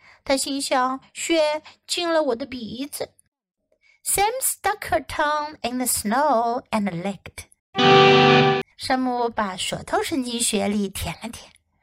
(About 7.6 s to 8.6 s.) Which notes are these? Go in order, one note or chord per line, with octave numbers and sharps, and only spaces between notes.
D2 B3 G4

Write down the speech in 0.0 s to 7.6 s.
他心想，雪进了我的鼻子。Sam stuck her tongue in the snow and licked.